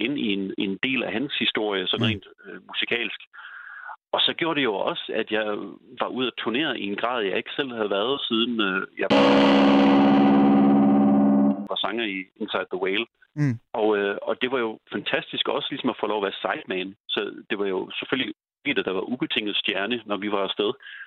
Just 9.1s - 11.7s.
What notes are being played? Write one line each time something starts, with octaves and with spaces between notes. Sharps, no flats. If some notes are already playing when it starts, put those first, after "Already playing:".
G#3 C#4 D4 B4 C#5 D#5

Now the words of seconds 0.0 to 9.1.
ind i en, en del af hans historie, sådan mm. rent øh, musikalsk. Og så gjorde det jo også, at jeg var ude at turnere i en grad, jeg ikke selv havde været, siden øh, jeg